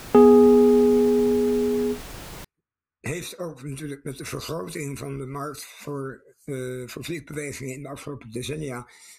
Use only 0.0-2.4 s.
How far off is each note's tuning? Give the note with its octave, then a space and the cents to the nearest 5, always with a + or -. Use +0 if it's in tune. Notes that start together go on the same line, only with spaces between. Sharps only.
B3 -10 G#4 +0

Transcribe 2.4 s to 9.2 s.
heeft ook natuurlijk met de vergroting van de markt voor, voor vliegbewegingen in de afgelopen decennia